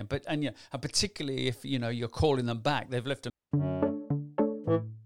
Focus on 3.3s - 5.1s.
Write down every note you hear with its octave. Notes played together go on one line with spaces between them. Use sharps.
F#2 D3
A3 D4 A4 C#5
D3
A3 D4 A4 C#5
A2 E3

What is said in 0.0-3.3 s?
But and yeah, and particularly if you know you're calling them back, they've left a